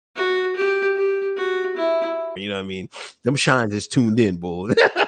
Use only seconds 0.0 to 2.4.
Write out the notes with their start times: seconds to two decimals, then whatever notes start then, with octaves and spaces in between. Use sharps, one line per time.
0.16 F#4
0.56 G4
0.96 G4
1.36 F#4
1.76 E4